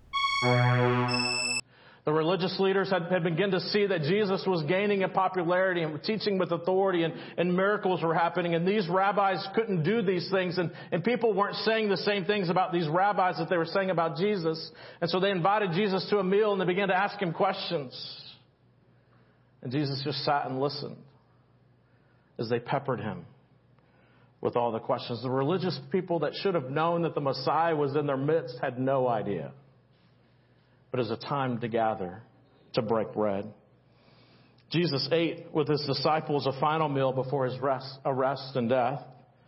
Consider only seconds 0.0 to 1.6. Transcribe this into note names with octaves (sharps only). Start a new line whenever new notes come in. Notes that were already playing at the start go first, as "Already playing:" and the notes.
C#6
B2
E7